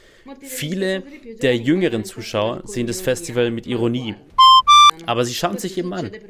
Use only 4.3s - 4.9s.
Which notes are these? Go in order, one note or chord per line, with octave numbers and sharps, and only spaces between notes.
C6
D6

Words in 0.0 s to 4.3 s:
Viele der jüngeren Zuschauer sehen das Festival mit Ironie,